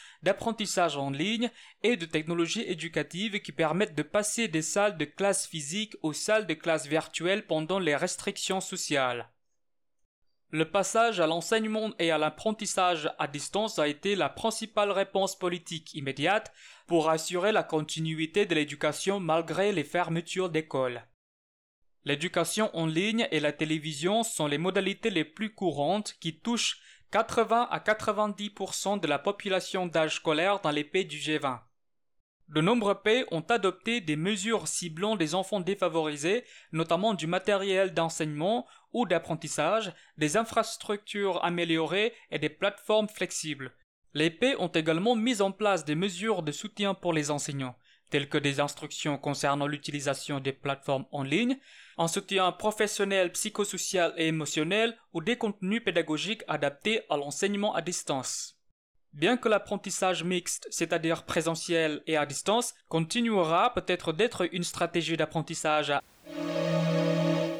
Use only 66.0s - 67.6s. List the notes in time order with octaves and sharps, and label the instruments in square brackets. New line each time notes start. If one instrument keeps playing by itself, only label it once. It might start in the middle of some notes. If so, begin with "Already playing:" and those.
[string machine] E3 D4 C#5 D#5